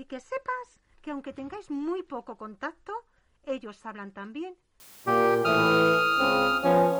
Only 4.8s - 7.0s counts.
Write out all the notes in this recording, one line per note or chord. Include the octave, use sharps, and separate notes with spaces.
A#2 G4
A2 E3 D#6 F6
C#2 C#3 C4
F3 B3 C#4